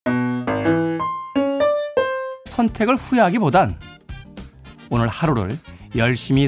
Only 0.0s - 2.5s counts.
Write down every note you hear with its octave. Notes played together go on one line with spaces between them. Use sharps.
B2
G#1
E3
C6
C#4
D5
C5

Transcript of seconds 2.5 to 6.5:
선택을 후회하기보단 오늘 하루를 열심히